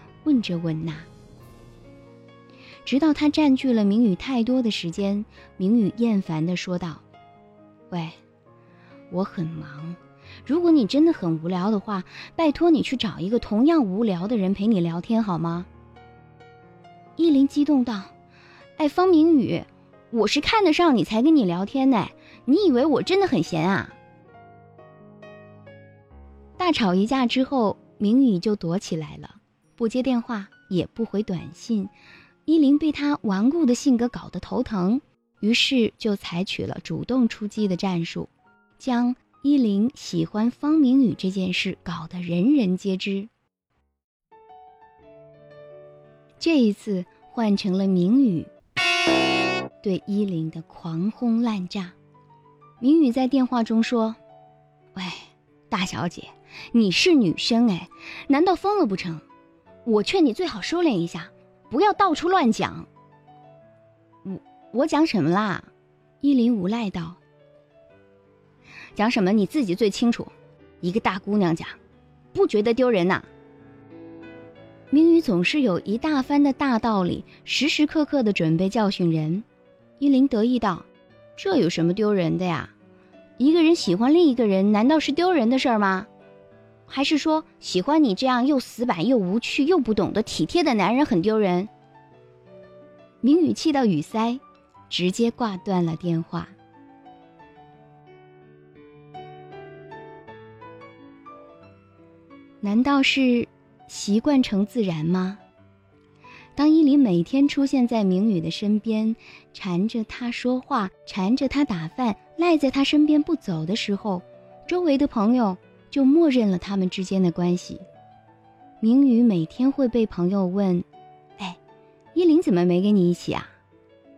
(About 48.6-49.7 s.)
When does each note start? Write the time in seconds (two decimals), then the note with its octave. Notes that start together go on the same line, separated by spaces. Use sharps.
48.77 F4 F#4 F5
49.07 C2 E4